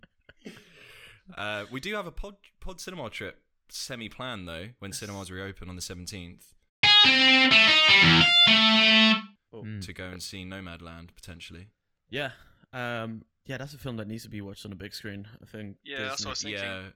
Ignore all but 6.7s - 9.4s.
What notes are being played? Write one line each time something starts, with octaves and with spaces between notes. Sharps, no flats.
G#4
C4
A3
D#4
G3
E2
F5
A3